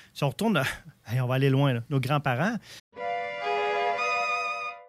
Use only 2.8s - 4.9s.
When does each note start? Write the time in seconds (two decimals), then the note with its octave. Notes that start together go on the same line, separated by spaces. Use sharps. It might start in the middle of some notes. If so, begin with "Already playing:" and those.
2.97 B4 D5 F5
3.42 G#4
3.98 D#6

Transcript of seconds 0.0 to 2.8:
Si on retourne, à- on va aller loin, là. nos grands-parents,